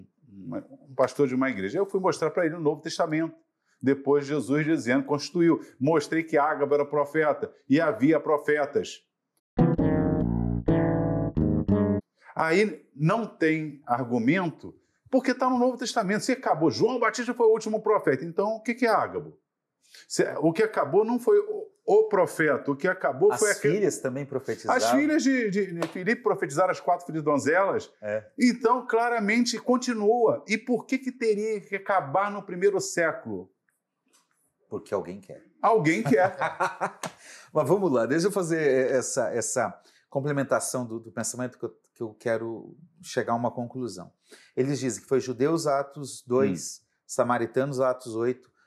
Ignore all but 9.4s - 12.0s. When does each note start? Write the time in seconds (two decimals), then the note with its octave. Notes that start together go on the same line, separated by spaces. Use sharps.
9.59 C#3 E3 F3 B3
9.78 G1 F2 D#3 C#4
10.20 A#1
10.68 A1 A2 D3 E3
11.37 D#2 G#2
11.68 G2 G#3